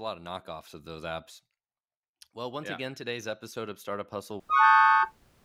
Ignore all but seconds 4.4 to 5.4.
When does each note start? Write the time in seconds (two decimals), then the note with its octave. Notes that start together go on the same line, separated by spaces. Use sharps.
4.50 D#6
4.53 C#6
4.56 F#6
4.60 A5
4.63 G6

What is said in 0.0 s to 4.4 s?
lot of knockoffs of those apps. Well, once yeah. again, today's episode of Startup Hustle